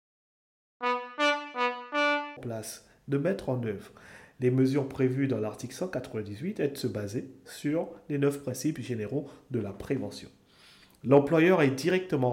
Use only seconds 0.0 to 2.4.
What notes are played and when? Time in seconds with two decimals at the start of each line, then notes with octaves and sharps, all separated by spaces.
0.82 B3
1.19 D4
1.55 B3
1.93 D4